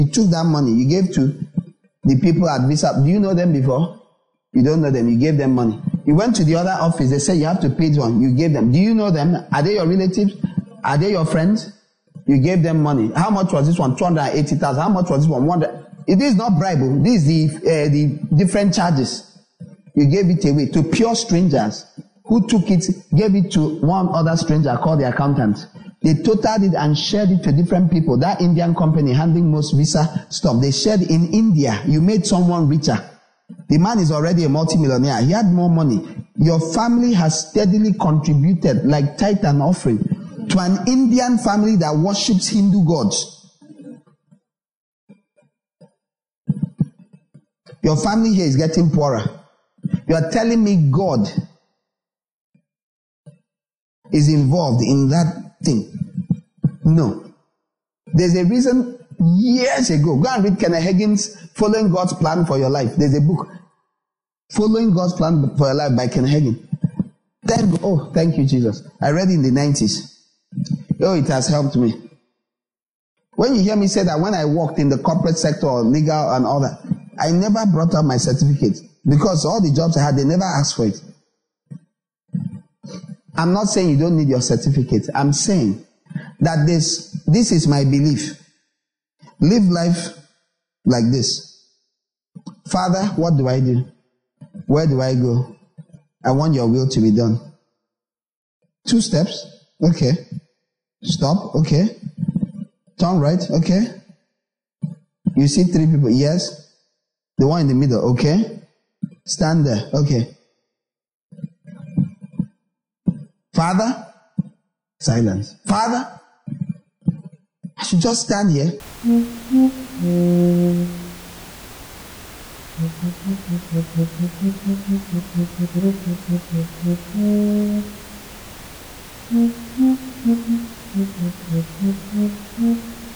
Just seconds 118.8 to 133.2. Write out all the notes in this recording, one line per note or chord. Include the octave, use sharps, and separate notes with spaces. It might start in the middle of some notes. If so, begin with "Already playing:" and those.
A#3
C4
F3
E3
F3
G3
F3
E3
E3
F3
G3
G3
G3
F3
F3
F3
F3
G3
F3
F3
E3
F3
G#3
A#3
C4
A#3
A#3
G3
F3
E3
G3
G#3
A#3